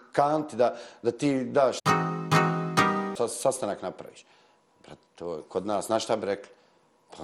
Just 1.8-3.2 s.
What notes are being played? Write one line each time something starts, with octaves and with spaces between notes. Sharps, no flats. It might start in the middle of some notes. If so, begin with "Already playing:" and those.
E3 G#3 C4 D#4 F#4
E3 G#3 C4 D#4 F#4
G3 B3 D#4 G4 A#4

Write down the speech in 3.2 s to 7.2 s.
sa- sastanak napraviš. Brate, to je kod nas, znaš šta bi rekli? Pa